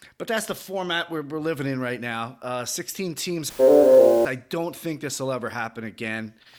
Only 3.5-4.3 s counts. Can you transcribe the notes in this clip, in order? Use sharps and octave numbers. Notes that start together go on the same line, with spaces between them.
C3
D3
C3
A#2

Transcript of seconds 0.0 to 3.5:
but that's the format we're, we're living in right now. Uh, 16 teams.